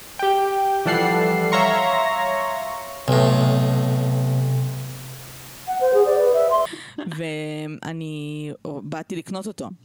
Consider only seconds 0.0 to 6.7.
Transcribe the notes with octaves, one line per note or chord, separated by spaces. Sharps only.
G4 G5
E3 F3 G3 A4 F#5 C7
C#5 E5 F5 A#5 C6 C#6
B1 A2 C3
F#5
C5
G#4
D5
B4
E5
C6